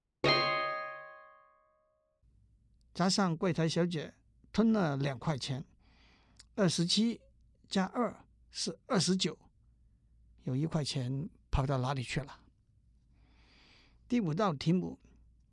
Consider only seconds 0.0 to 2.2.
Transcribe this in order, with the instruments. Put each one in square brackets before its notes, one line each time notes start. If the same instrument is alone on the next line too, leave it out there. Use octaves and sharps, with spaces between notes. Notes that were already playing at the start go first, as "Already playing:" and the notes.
[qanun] C#5 D#5 G5 C6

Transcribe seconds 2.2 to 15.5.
加上柜台小姐吞了两块钱，二十七加二是二十九，有一块钱跑到哪里去了？第五道题目